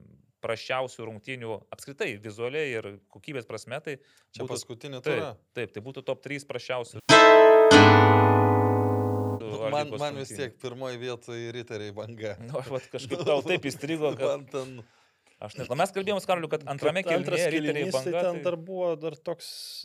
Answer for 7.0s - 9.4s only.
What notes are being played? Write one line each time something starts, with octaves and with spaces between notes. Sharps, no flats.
D#4 E4 A4 C5 E5
G#2 B3 C4 D4